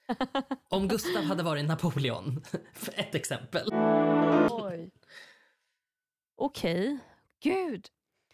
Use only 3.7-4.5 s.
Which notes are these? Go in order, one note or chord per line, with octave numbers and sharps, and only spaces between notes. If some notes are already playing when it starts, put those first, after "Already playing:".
Already playing: E3 A3 D4 E4 F#4
E4
D#4 F4